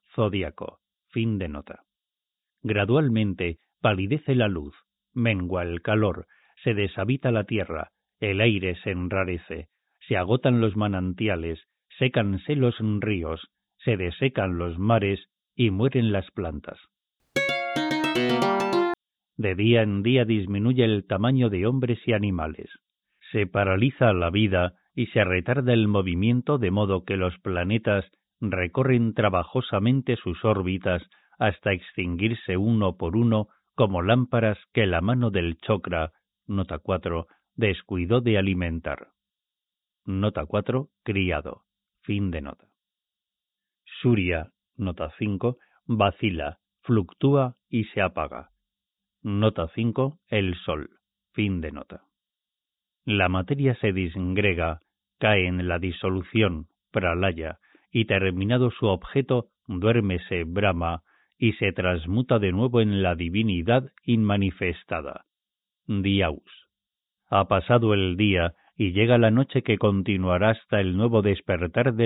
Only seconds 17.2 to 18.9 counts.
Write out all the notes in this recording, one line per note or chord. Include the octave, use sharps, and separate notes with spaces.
C#5
F5
D#4
D#4
E5
B2
A#3
G3
A5
F4